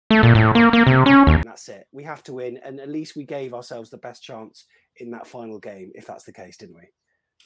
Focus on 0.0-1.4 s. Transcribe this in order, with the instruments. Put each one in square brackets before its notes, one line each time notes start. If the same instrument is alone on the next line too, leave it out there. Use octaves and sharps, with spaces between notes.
[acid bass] A3
A#2
A2
A#3
A#3
C3
C#4
D#2